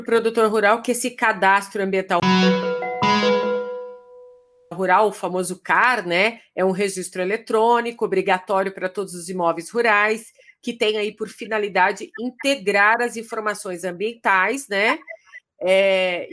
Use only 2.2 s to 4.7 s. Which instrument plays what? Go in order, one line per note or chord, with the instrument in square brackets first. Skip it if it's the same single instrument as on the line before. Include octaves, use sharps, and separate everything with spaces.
[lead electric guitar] F#3 [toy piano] B5
[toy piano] B4
B4
F#5
[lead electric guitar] G#3 [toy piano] B5
[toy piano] B4
B4